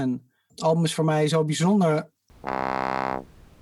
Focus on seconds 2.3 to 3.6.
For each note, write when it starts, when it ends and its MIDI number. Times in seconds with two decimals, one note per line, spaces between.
2.45 3.15 36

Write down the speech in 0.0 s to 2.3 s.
En het album is voor mij zo bijzonder